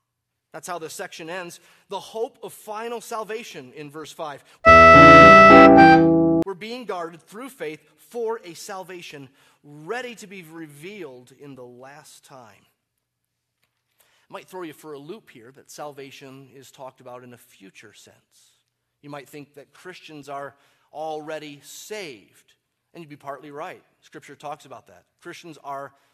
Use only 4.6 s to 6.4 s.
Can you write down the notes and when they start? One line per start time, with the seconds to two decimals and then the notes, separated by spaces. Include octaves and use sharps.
4.66 E2 E5
4.93 C#3 E3 B3 D4
5.22 G3
5.50 C#4 E4 G4 B4
5.77 E3 G5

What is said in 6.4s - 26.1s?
We're being guarded through faith for a salvation ready to be revealed in the last time. I might throw you for a loop here that salvation is talked about in a future sense. You might think that Christians are already saved, and you'd be partly right. Scripture talks about that. Christians are